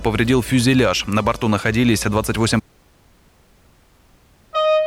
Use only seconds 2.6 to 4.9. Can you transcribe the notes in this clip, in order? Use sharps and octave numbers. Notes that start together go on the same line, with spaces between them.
D#5